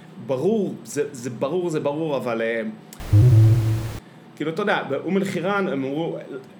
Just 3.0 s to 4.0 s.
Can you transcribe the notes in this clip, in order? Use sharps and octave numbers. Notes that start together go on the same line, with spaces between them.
G#2
B2
A2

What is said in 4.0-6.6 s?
כאילו, אתה יודע, באום אל-חיראן הם אמרו,